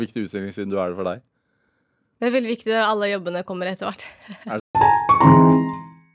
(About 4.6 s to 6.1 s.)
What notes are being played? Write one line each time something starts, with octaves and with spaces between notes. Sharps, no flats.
A5
G#5 A#5
C#6
E3 G#3 C4 D#4 A#5 C6